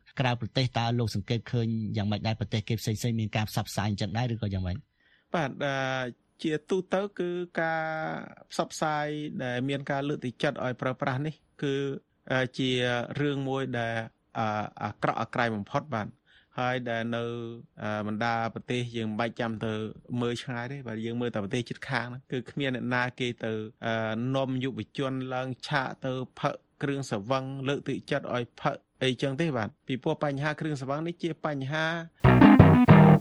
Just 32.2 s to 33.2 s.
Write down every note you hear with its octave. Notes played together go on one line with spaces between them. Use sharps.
B1 B2
G#3 A#3 C4 D4
F#2 D#3 F#3 C4
B3
D1 G2 D#3 G3